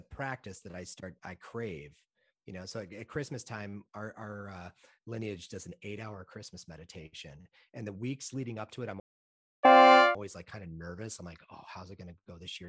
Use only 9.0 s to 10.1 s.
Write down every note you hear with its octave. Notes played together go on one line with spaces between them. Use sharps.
C4 F4 D5 F5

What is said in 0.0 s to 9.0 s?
a practice that i start i crave you know so at christmas time our, our uh, lineage does an eight hour christmas meditation and the weeks leading up to it i'm